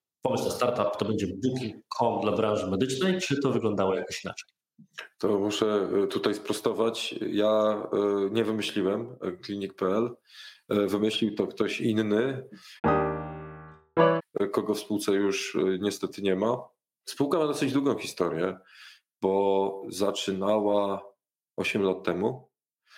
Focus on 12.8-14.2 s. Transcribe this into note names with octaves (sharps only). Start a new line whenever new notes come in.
D#2 A#3 D4 G4 D#6
E3 E4 B4 C#5 D5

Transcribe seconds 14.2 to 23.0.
kogo w spółce już niestety nie ma. Spółka ma dosyć długą historię bo zaczynała 8 lat temu,